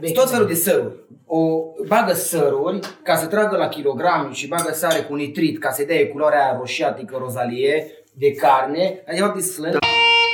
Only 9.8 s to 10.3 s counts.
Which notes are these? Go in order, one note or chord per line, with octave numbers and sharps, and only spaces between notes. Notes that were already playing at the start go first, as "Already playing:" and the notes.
A#4